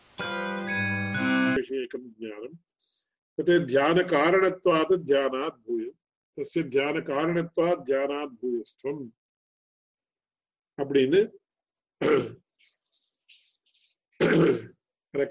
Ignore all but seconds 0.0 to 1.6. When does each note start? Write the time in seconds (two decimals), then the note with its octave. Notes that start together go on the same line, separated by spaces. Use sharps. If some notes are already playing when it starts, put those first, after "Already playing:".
0.20 F3 G3 B4 F6 G6
0.67 G#2 G#6 C#7 D#7
1.15 C3 C4 E4 F#6